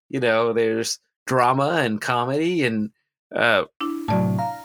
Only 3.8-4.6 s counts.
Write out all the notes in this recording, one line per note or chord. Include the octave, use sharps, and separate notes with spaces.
D4 E4
A2 C3 F#3 D5 A5
F5 A#5